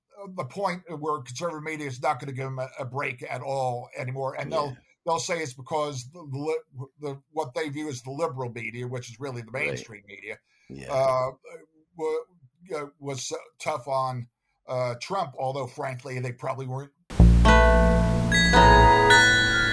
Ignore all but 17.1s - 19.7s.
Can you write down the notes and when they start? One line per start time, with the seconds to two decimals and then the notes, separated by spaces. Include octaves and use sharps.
17.20 A#1
17.45 A3 B4
18.32 G#6 B6
18.53 A2 B3 G#4 A#5
19.10 F#6 A6 B6
19.50 F6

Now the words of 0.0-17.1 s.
the point where conservative media is not going to give them a, a, break at all anymore, and yeah. they'll they'll say it's because the, the, what they view as the liberal media, which is really the mainstream right. media, yeah. uh, was tough on uh, Trump. Although, frankly, they probably weren't